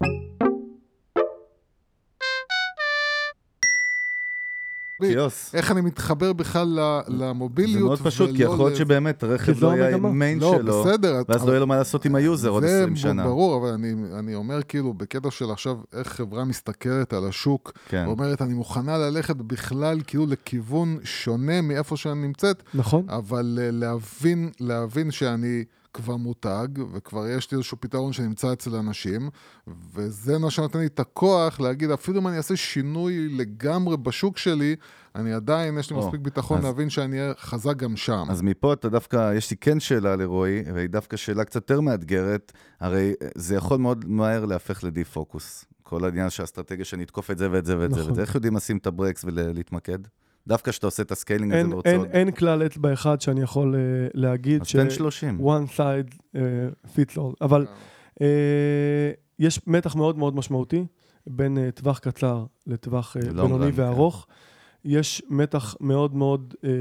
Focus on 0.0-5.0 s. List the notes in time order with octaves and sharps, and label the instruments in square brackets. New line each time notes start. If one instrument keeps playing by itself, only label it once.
[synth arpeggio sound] F2 C#3 F#3 G#4 D#7 E7
A#3 C4 G4
F4 A4 C5 D5 D#5
[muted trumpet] C5
F#5
D5
[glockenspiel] B6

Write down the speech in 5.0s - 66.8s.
קיוס. איך אני מתחבר בכלל ל- זה למוביליות. מאוד פשוט, כי יכול להיות שבאמת רכב לא יהיה המגמה. מיין לא, שלו, בסדר. ואז לא יהיה לו מה לעשות עם ה user עוד זה 20 שנה. ברור, אבל אני, אני אומר כאילו, בקטע של עכשיו, איך חברה מסתכלת על השוק, כן. ואומרת, אני מוכנה ללכת בכלל כאילו לכיוון שונה מאיפה שאני נמצאת, נכון? אבל אה, להבין שאני כבר מותג, וכבר יש לי איזשהו פתרון שנמצא אצל אנשים, וזה מה שנותן לי את הכוח להגיד, אפילו אם אני אעשה שינוי לגמרי בשוק שלי, אני עדיין, יש לי או, מספיק ביטחון אז- להבין שאני אהיה חזק גם שם. אז מפה אתה דווקא, יש לי כן שאלה לרועי, והיא דווקא שאלה קצת יותר מאתגרת, הרי זה יכול מאוד מהר להפך ל defocus. כל העניין של האסטרטגיה שאני אתקוף את זה ואת זה ואת זה נכון. ואת זה, איך יודעים לשים את הברקס ולהתמקד? דווקא כשאתה עושה את ה scaling הזה אין, ורוצה אין, עוד... אין כלל אצבע אחד שאני יכול אה, להגיד אז ש... תן 30. one size אה, fits all, אבל אה, יש מתח מאוד מאוד משמעותי בין אה, טווח קצר לטווח אה, בינוני run, כן. וארוך. יש מתח מאוד מאוד uh,